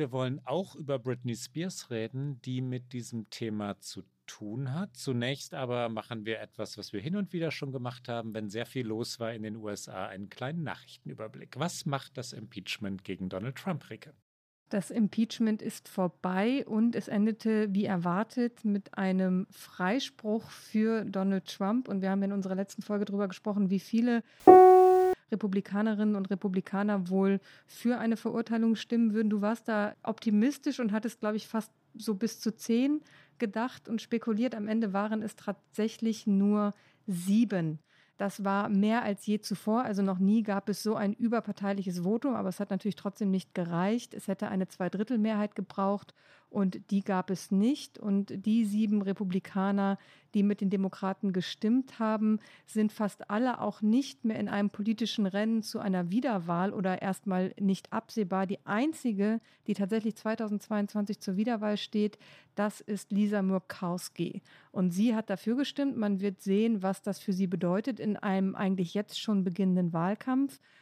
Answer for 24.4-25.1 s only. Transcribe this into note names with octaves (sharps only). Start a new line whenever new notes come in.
F#4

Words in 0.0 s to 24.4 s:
Wir wollen auch über Britney Spears reden, die mit diesem Thema zu tun hat. Zunächst aber machen wir etwas, was wir hin und wieder schon gemacht haben, wenn sehr viel los war in den USA, einen kleinen Nachrichtenüberblick. Was macht das Impeachment gegen Donald Trump, Ricke? Das Impeachment ist vorbei und es endete wie erwartet mit einem Freispruch für Donald Trump. Und wir haben in unserer letzten Folge darüber gesprochen, wie viele